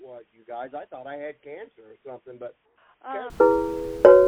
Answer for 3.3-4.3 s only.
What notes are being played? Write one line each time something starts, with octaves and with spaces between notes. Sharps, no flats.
E4 G#4 B4
F#4 B4 C#5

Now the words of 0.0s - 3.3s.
was, you guys. I thought I had cancer or something, but Oh,